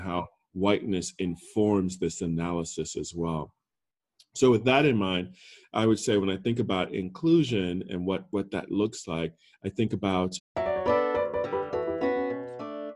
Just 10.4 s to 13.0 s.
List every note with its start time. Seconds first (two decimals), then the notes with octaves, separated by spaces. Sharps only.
10.56 F#3 E5
10.66 D5
10.76 C#5
10.86 B3 D4 A4 B4 D5
11.14 D2 B4 D5
11.34 B4 D5
11.44 D3 G3
11.53 G4 B4
11.73 E3 F#4 A4
11.87 E4 G4
12.01 B3 C#4 E4 F#4 B4
12.16 C#4
12.30 B2
12.59 A3 D4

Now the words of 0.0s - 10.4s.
how whiteness informs this analysis as well. So with that in mind, I would say when I think about inclusion and what what that looks like, I think about